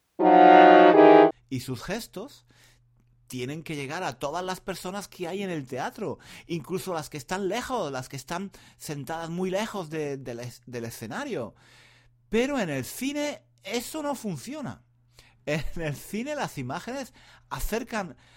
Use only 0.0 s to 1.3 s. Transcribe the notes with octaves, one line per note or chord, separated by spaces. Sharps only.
F3 F#3 D#4 F4 F#4
D#3 E3 D#4 G4 G#4